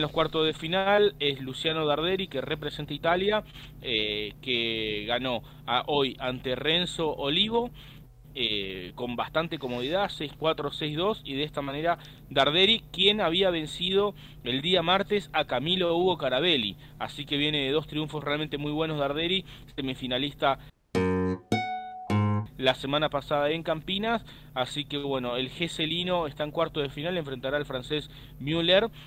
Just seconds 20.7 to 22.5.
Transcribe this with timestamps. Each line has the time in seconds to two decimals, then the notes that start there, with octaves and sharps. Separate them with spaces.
20.95 F#2
21.52 F#5
22.10 G#2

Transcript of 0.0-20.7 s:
los cuartos de final es Luciano Darderi, que representa Italia. Eh, que ganó hoy ante Renzo Olivo. Eh, con bastante comodidad, 6-4, 6-2, y de esta manera Darderi, quien había vencido el día martes a Camilo Hugo Carabelli. Así que viene de dos triunfos realmente muy buenos Darderi, semifinalista